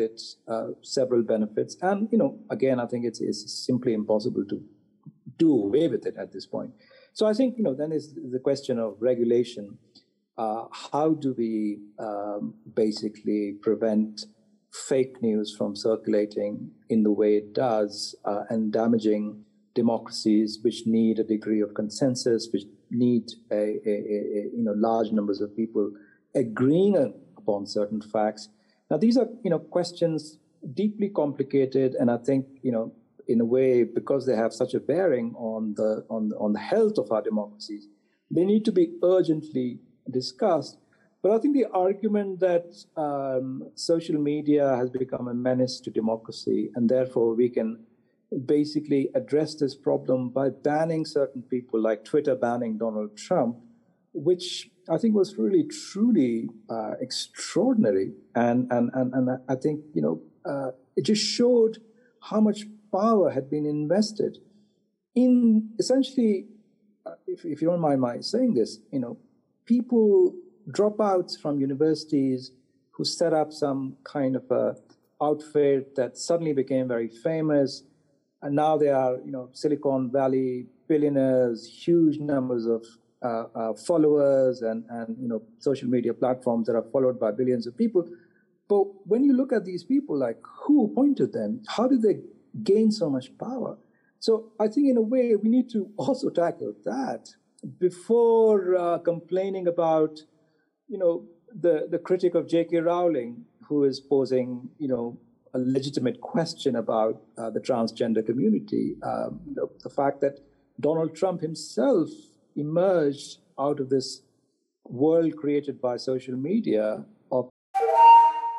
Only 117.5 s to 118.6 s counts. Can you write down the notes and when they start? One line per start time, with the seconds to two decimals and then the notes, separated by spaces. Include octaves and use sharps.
117.75 G5
117.81 A#4
117.88 E5
117.94 A#5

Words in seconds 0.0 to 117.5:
it uh, several benefits. And, you know, again, I think it's, it's simply impossible to do away with it at this point. So I think, you know, then is the question of regulation uh, how do we um, basically prevent fake news from circulating in the way it does uh, and damaging democracies which need a degree of consensus, which need a, a, a, you know large numbers of people agreeing upon certain facts. Now these are you know questions deeply complicated, and I think you know in a way because they have such a bearing on the on on the health of our democracies, they need to be urgently discussed. But I think the argument that um, social media has become a menace to democracy, and therefore we can basically address this problem by banning certain people, like Twitter banning Donald Trump, which I think was really truly uh, extraordinary, and and and and I think you know uh, it just showed how much power had been invested in essentially, uh, if, if you don't mind my saying this, you know, people dropouts from universities who set up some kind of a outfit that suddenly became very famous, and now they are you know Silicon Valley billionaires, huge numbers of uh, uh, followers and, and you know social media platforms that are followed by billions of people. But when you look at these people, like who appointed them? How did they gain so much power? So I think in a way we need to also tackle that before uh, complaining about, you know, the, the critic of J.K. Rowling who is posing, you know, a legitimate question about uh, the transgender community. Um, the fact that Donald Trump himself emerged out of this world created by social media of